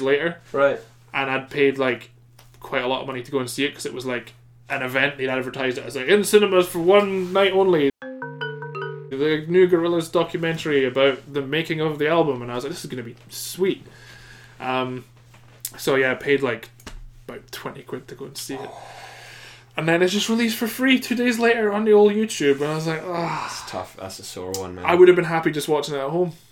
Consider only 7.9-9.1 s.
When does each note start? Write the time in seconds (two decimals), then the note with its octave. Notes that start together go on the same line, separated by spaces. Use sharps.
8.02 C4 C5
8.22 D3
8.41 D3 A4
8.62 D3
8.75 G4
8.82 D3 A4